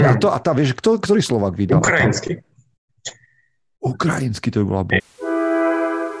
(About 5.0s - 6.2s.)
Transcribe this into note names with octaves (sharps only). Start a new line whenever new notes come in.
E4 G4 G#4 B4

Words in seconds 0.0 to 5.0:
a, to, a tá, vieš, kto, ktorý Slovak vydal? Ukrajinsky. Ukrajinsky, to by bola bomba.